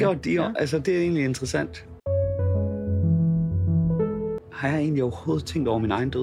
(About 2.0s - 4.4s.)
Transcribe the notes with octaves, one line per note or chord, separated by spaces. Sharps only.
F#2 C#5
G#1
F#2 B4
G#3
G#3
F#2
E3
E3
G#1
F#2
E3
G#1
B4
G#3 A4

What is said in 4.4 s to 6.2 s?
Har jeg egentlig overhovedet tænkt over min egen død?